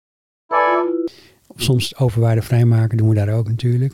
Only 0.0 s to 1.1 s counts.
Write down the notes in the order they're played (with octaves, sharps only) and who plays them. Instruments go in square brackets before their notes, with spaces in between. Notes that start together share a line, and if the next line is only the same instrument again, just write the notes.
[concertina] E4 A4 D5 G#5 [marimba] B4
[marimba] F4
E4